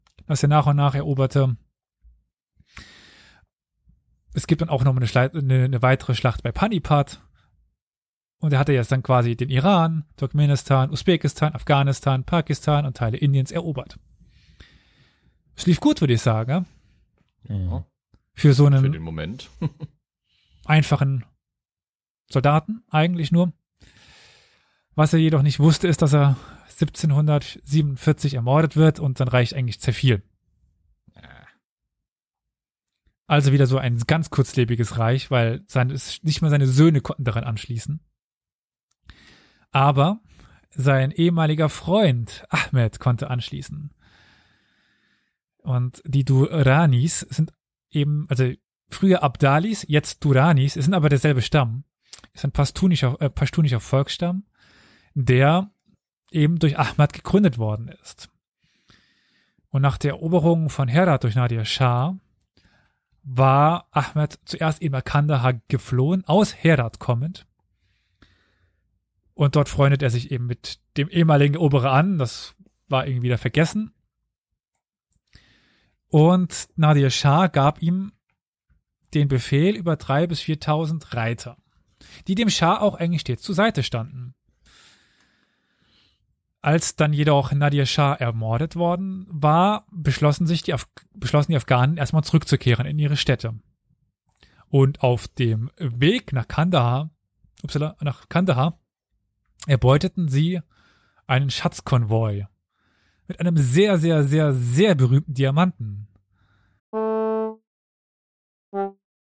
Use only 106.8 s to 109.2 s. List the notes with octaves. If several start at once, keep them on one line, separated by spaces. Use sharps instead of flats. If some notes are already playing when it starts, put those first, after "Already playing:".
A3
G3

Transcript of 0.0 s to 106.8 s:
das er nach und nach eroberte. Es gibt dann auch noch eine, Schlei- eine, eine weitere Schlacht bei Panipat. Und er hatte jetzt dann quasi den Iran, Turkmenistan, Usbekistan, Afghanistan, Pakistan und Teile Indiens erobert. Es lief gut, würde ich sagen. ja. Für so Für einen den Moment. einfachen Soldaten eigentlich nur. Was er jedoch nicht wusste, ist, dass er 1747 ermordet wird und sein Reich eigentlich zerfiel. Also wieder so ein ganz kurzlebiges Reich, weil seine, es- nicht mal seine Söhne konnten daran anschließen. Aber sein ehemaliger Freund Ahmed konnte anschließen. Und die Duranis sind eben, also früher Abdalis, jetzt Duranis, es sind aber derselbe Stamm. Ist ein pashtunischer, äh, pashtunischer Volksstamm, der eben durch Ahmad gegründet worden ist. Und nach der Eroberung von Herat durch Nadir Shah war Ahmed zuerst eben nach Kandahar geflohen, aus Herat kommend. Und dort freundet er sich eben mit dem ehemaligen Eroberer an. Das war irgendwie wieder vergessen. Und Nadir Shah gab ihm den Befehl über drei bis 4.000 Reiter, die dem Schah auch eigentlich stets zur Seite standen. Als dann jedoch Nadir Shah ermordet worden war, beschlossen sich die, Af beschlossen die Afghanen erstmal zurückzukehren in ihre Städte. Und auf dem Weg nach Kandahar, upsala, nach Kandahar, erbeuteten sie einen Schatzkonvoi mit einem sehr, sehr, sehr, sehr berühmten Diamanten.